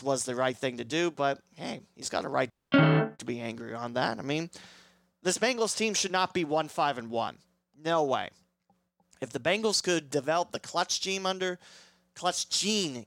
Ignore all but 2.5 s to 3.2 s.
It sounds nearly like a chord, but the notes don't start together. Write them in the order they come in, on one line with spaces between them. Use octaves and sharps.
C#4 D#3 A3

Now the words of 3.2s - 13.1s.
to be angry on that. I mean, this Bengals team should not be 1 5 and 1. No way. If the Bengals could develop the clutch gene under clutch gene,